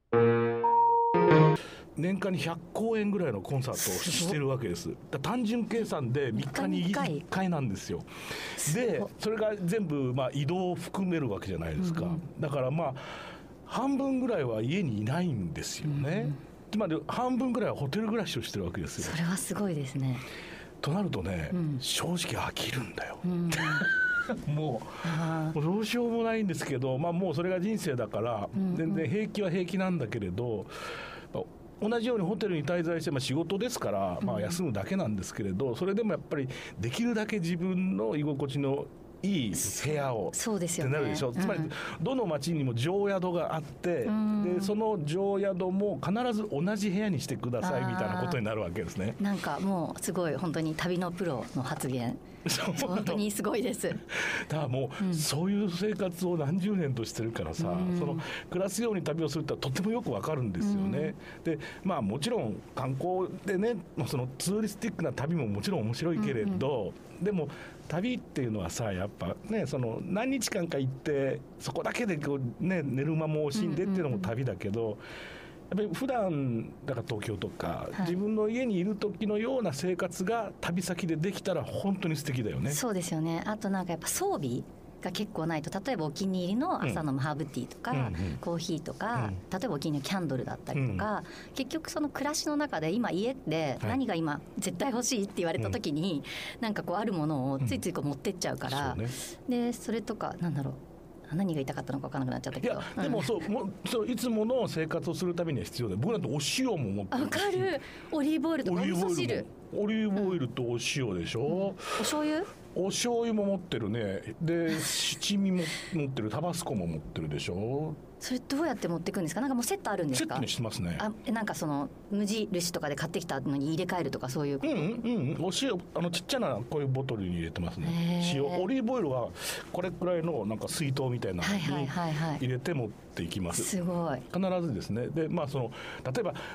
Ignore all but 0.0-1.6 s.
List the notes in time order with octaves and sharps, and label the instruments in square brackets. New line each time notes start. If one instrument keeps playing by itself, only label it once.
[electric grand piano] A#2 [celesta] A#4
[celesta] A#4
A#5
A#4
[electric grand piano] F3 [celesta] G#4
[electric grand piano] F3
D#3
[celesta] G#4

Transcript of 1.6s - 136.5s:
年間に100公演ぐらいのコンサートをしてるわけです。単純計算で3日に1回。なんですよ。で、それが全部まあ移動を含めるわけじゃないですか。うん、だからまあ半分ぐらいは家にいないんですよね、うん、つまり半分ぐらいはホテル暮らしをしてるわけですよ。それはすごいですね。となるとね、うん、正直飽きるんだよ、うん、もうどうしようもないんですけど、まあ、もうそれが人生だから、全然平気は平気なんだけれど、同じようにホテルに滞在して、まあ、仕事ですから、まあ、休むだけなんですけれど、それでもやっぱりできるだけ自分の居心地のいい部屋を。そうですよ、ね、ってなるでしょ、うつまりどの町にも常宿があって、うん、でその常宿も必ず同じ部屋にしてくださいみたいなことになるわけですね。なんかもうすごい本当に旅のプロの発言。本当にすごいです。だからもう、うん、そういう生活を何十年としてるからさ、うん、その暮らすように旅をするってとってもよくわかるんですよね、でまあもちろん観光でねそのツーリスティックな旅ももちろん面白いけれど、でも旅っていうのはさやっぱねその何日間か行ってそこだけでこう、ね、寝る間も惜しんでっていうのも旅だけど。やっぱり普段だから東京とか、はい、自分の家にいる時のような生活が旅先でできたら本当に素敵だよね。そうですよね。あとなんかやっぱ装備が結構ないと例えばお気に入りの朝のハーブティーとか、うん、コーヒーとか、うん、例えばお気に入りのキャンドルだったりとか、うん、結局その暮らしの中で今家で何が今絶対欲しいって言われた時に、うん、なんかこうあるものをついついこう持ってっちゃうから、ね、でそれとかなんだろう。何が言いたかったのか分からなくなっちゃったけど。いやでもそう, もそういつもの生活をするためには必要で僕なんてお塩も持ってる分かる。オリーブオイルとかお味噌汁。オリーブオイルとお塩でしょ、うん、お醤油？お醤油も持ってるね。で七味も持ってる。タバスコも持ってるでしょ。それどうやって持っていくんですか？なんかもうセットあるんですか？セットにしてますね。あなんかその無印とかで買ってきたのに入れ替えるとかそういうこと？うんうんお塩あのちっちゃなこういうボトルに入れてますね。塩。オリーブオイルはこれくらいのなんか水筒みたいなのに入れて持っていきます、すごい。必ずですね。でまあその例えば